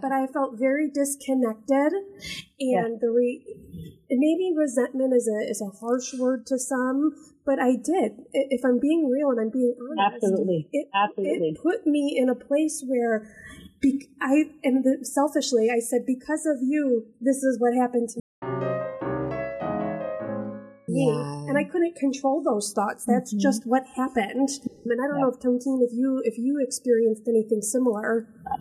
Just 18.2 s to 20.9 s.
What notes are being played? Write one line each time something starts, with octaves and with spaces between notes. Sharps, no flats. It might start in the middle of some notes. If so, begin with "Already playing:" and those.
C3 F#3 C#4
C5 D#5
C5
C2 C3 D#3 C#5
C#5 E5
E2 C#3 G#3 D#4 D#5 F#5
C#5 E5
C5 D#5
A2 G#3 C4 C#5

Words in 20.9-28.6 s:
me Yeah. and I couldn't control those thoughts that's mm-hmm. just what happened and I don't know if Tumkeen if you if you experienced anything similar